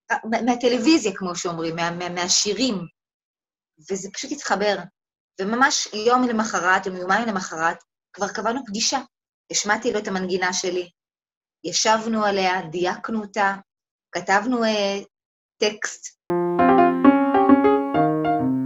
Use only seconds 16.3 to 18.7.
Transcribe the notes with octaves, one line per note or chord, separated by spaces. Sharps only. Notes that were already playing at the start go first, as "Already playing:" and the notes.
Already playing: F3
C4 F4
G4
F4
C#4
G4
C#4
G#4
D#3 F5
F5
C3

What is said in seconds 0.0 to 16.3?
מהטלוויזיה, כמו שאומרים, מה, מה, מהשירים, וזה פשוט התחבר. וממש יום למחרת, יום יומיים למחרת, כבר קבענו פגישה. השמעתי לו את המנגינה שלי, ישבנו עליה, דייקנו אותה, כתבנו uh, טקסט,